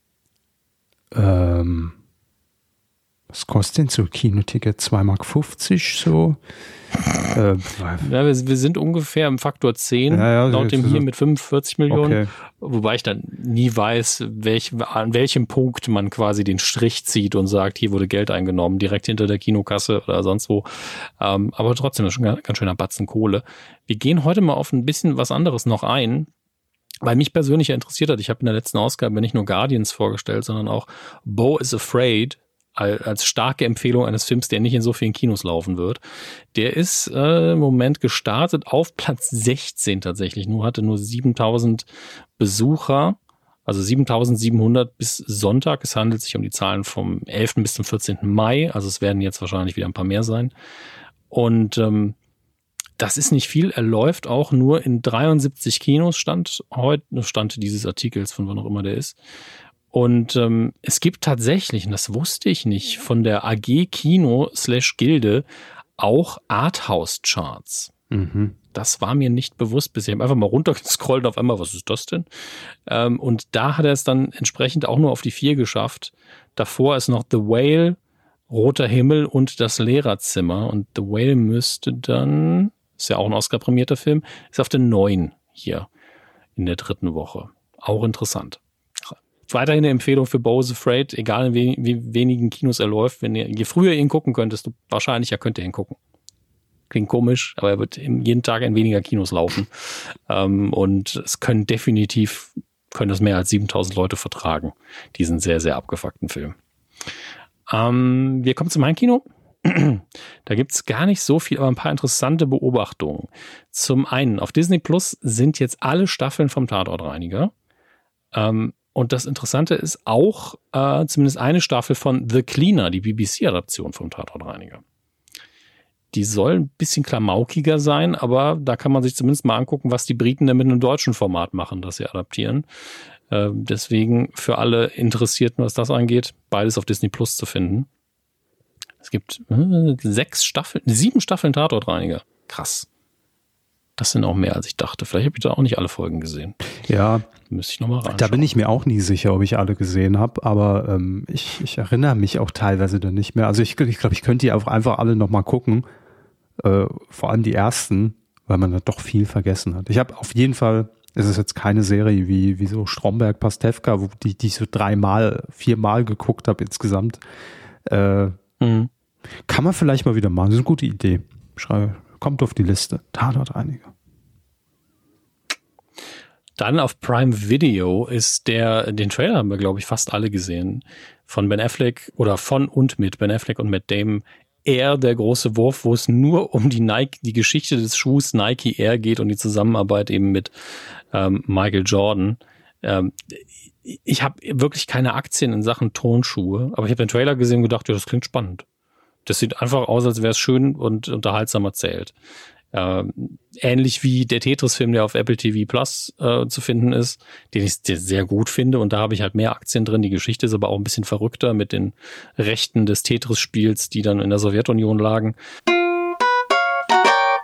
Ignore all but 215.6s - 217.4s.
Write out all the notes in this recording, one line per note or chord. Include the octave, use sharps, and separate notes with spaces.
F4
B4
C#5 F5 C#6
F#4 F#5 A#5
A#4 C#5 D5 G5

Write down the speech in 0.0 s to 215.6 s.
Ähm was kostet denn so ein Kinoticket? 2,50 Mark so? äh, ja, wir, wir, sind ungefähr im Faktor 10, ja, ja, laut dem hier mit 45 Millionen. Okay. Wobei ich dann nie weiß, welch, an welchem Punkt man quasi den Strich zieht und sagt, hier wurde Geld eingenommen, direkt hinter der Kinokasse oder sonst wo. Ähm, aber trotzdem, das ist schon ein ganz schöner Batzen Kohle. Wir gehen heute mal auf ein bisschen was anderes noch ein weil mich persönlich interessiert hat, ich habe in der letzten Ausgabe nicht nur Guardians vorgestellt, sondern auch Bo is Afraid, als starke Empfehlung eines Films, der nicht in so vielen Kinos laufen wird. Der ist äh, im Moment gestartet auf Platz 16 tatsächlich, nur hatte nur 7000 Besucher, also 7700 bis Sonntag. Es handelt sich um die Zahlen vom 11. bis zum 14. Mai, also es werden jetzt wahrscheinlich wieder ein paar mehr sein. Und ähm, das ist nicht viel. Er läuft auch nur in 73 Kinos, stand heute, stand dieses Artikels, von wann auch immer der ist. Und ähm, es gibt tatsächlich, und das wusste ich nicht, von der AG Kino slash Gilde auch Arthouse-Charts. Mhm. Das war mir nicht bewusst bisher. Ich habe einfach mal runtergescrollt und auf einmal, was ist das denn? Ähm, und da hat er es dann entsprechend auch nur auf die vier geschafft. Davor ist noch The Whale, Roter Himmel und das Lehrerzimmer. Und The Whale müsste dann, ist ja auch ein Oscar-prämierter Film, ist auf der neun hier in der dritten Woche. Auch interessant weiterhin eine Empfehlung für Bose Afraid, egal in wie, wie wenigen Kinos er läuft. Wenn ihr, je früher ihr ihn gucken könnt, desto wahrscheinlicher könnt ihr ihn gucken. Klingt komisch, aber er wird jeden Tag in weniger Kinos laufen. ähm, und es können definitiv, können das mehr als 7000 Leute vertragen, diesen sehr, sehr abgefuckten Film. Ähm, wir kommen zum Heimkino. da gibt's gar nicht so viel, aber ein paar interessante Beobachtungen. Zum einen, auf Disney Plus sind jetzt alle Staffeln vom Tatortreiniger. Ähm, und das Interessante ist auch äh, zumindest eine Staffel von The Cleaner, die BBC-Adaption vom Tatortreiniger. Die soll ein bisschen klamaukiger sein, aber da kann man sich zumindest mal angucken, was die Briten denn mit einem deutschen Format machen, das sie adaptieren. Äh, deswegen für alle Interessierten, was das angeht, beides auf Disney Plus zu finden. Es gibt äh, sechs Staffeln, sieben Staffeln Tatortreiniger. Krass. Das sind auch mehr, als ich dachte. Vielleicht habe ich da auch nicht alle Folgen gesehen. Ja. Müsste ich nochmal rein. Da bin ich mir auch nie sicher, ob ich alle gesehen habe, aber ähm, ich, ich erinnere mich auch teilweise dann nicht mehr. Also ich, ich glaube, ich könnte die auch einfach alle nochmal gucken. Äh, vor allem die ersten, weil man da doch viel vergessen hat. Ich habe auf jeden Fall, es ist jetzt keine Serie wie, wie so Stromberg, Pastewka, wo die, die ich so dreimal, viermal geguckt habe insgesamt. Äh, mhm. Kann man vielleicht mal wieder machen. Das ist eine gute Idee. Schreibe, Kommt auf die Liste. Tatort einige. Dann auf Prime Video ist der, den Trailer haben wir, glaube ich, fast alle gesehen, von Ben Affleck oder von und mit Ben Affleck und Matt Damon Air, der große Wurf, wo es nur um die Nike, die Geschichte des Schuhs Nike Air geht und die Zusammenarbeit eben mit ähm, Michael Jordan. Ähm, ich habe wirklich keine Aktien in Sachen Tonschuhe, aber ich habe den Trailer gesehen und gedacht, ja, das klingt spannend. Das sieht einfach aus, als wäre es schön und unterhaltsam erzählt. Ähm, ähnlich wie der Tetris-Film, der auf Apple TV Plus äh, zu finden ist, den ich sehr gut finde. Und da habe ich halt mehr Aktien drin. Die Geschichte ist aber auch ein bisschen verrückter mit den Rechten des Tetris-Spiels, die dann in der Sowjetunion lagen.